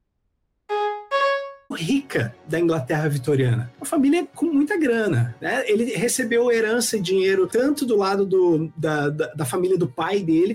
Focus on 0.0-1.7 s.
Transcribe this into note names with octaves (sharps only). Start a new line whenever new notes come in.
G#4
C#5